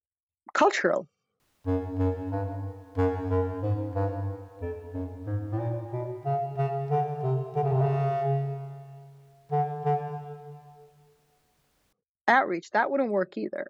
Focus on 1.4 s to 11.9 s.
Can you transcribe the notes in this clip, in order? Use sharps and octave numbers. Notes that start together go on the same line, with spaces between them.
F#2
F#2
G2
F#2
F#2
G#2
G2
F2
F#2
G#2
A2
A#2
B2
C#3
C#3
D3
C3
D3
C#3
C3
C#3
D3
D3